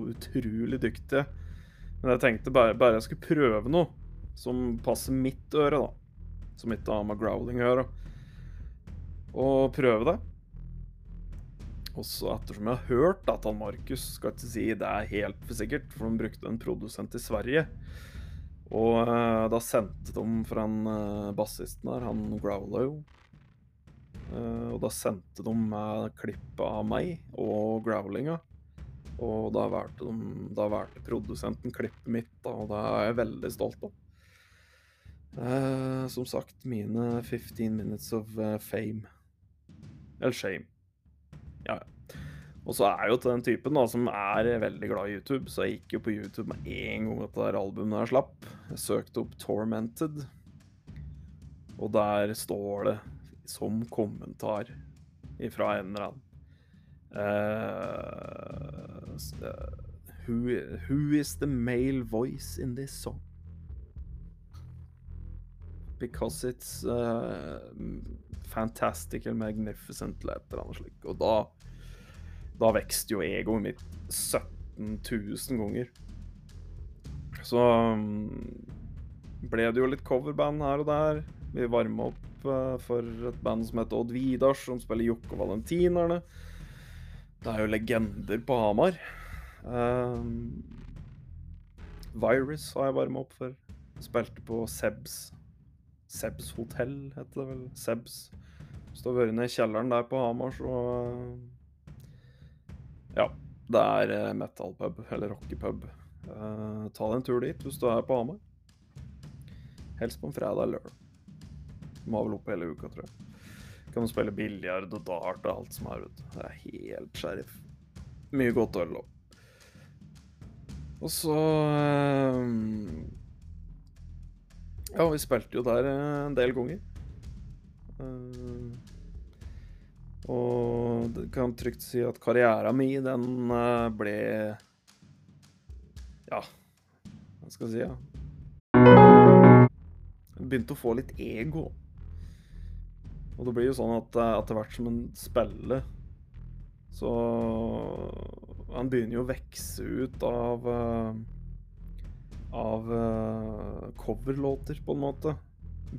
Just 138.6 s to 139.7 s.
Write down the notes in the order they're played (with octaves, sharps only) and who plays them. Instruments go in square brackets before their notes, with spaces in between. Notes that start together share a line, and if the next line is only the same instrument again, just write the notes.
[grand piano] B2
B4
F#3
G#4
B2
F#3
B2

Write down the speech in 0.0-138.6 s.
utrolig dyktige. Men jeg tenkte bare, bare jeg skulle prøve noe som passer mitt øre, da. Som ikke har med growling å gjøre. Og prøve det. Og så ettersom jeg har hørt at han Markus skal ikke si det er helt for sikkert, for de brukte en produsent i Sverige og uh, da sendte de fra han uh, bassisten der, han growler jo. Uh, og da sendte de meg klippet av meg og growlinga. Og da valgte, de, da valgte produsenten klippet mitt, da, og det er jeg veldig stolt av. Som sagt, mine 15 minutes of fame. Eller shame. Ja, ja. Og så er jo til den typen da, som er veldig glad i YouTube, så jeg gikk jo på YouTube med en gang at det der albumet der slapp. Jeg søkte opp 'Tormented', og der står det som kommentar ifra en eller annen uh, who, who is the male voice in this song? Because it's uh, fantastic and magnificent, eller et eller annet slikt. Og da da vokste jo egoet mitt 17 000 ganger. Så um, ble det jo litt coverband her og der. Vi varma opp uh, for et band som heter Odd Vidars, som spiller Jokke og Valentinerne. Det er jo legender på Hamar. Um, Virus har jeg varma opp for. Spilte på Sebs. Sebs hotell, heter det vel. Sebs. Hvis du har vært nede i kjelleren der på Hamar, så ja. Det er eh, metal-pub, eller rockepub. Uh, ta deg en tur dit hvis du er på Hamar. Helst på en fredag eller lørdag. De har vel oppe hele uka, tror jeg. Kan du spille biljard og dart og alt som er ute. Det er helt sheriff. Mye godt øl òg. Og så uh, Ja, vi spilte jo der en del ganger. Uh, og det kan trygt si at karrieren min, den eh, ble Ja, hva skal jeg si? ja